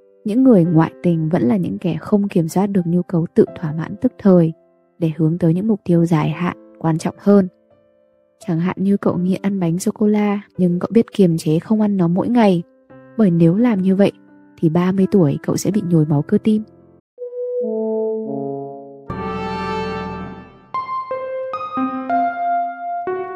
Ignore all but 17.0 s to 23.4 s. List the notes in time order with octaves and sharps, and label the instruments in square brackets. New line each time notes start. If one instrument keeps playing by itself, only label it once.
[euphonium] B4
A3
C#3
[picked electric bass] E1 C3 F#3 [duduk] G3 [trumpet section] G4 A4 [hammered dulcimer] D5
[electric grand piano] C6
C5
D#6
C4
F5
F#4